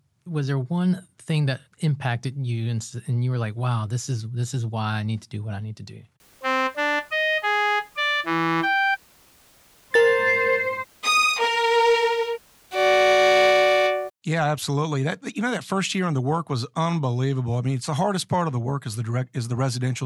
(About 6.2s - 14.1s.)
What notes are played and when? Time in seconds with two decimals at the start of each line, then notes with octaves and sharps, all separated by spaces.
6.43 C4
6.76 D4
7.11 D#5
7.43 G#4
7.97 D5
8.26 E3
8.63 G5
9.94 A#4 C5 A6
11.05 D#6
11.40 A#4
12.75 F#4 D5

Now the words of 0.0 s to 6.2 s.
was there one thing that impacted you and, and you were like wow this is this is why i need to do what i need to do